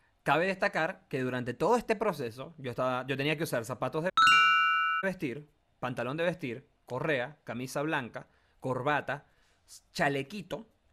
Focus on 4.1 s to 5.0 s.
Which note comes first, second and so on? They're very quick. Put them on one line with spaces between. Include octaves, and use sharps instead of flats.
E6 F#6 F7 D7